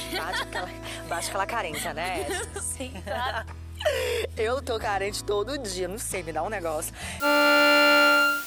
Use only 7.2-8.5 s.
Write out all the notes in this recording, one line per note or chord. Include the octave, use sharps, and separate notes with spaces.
D4 F6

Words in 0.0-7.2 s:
Bate aquela, bate aquela carência, né? Sim, claro. Eu tô carente todo dia, não sei, me dá um negócio.